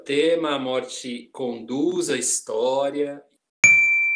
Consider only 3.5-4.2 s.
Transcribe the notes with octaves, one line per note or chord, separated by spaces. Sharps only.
D7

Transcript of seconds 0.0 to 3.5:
tema, a morte conduz a história.